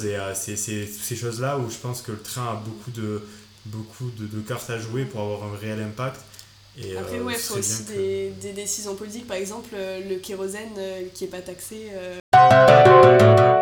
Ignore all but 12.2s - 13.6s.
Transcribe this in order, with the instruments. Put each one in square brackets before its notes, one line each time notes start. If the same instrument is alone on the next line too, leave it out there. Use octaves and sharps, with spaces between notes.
[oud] C3 [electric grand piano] F#5
[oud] C3 [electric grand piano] E5
[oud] B2 D3 [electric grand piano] D5
[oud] C3 [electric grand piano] F#4
[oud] B2
A2
B2